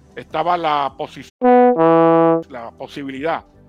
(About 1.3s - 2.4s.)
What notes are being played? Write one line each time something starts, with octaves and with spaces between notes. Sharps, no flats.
B3
E3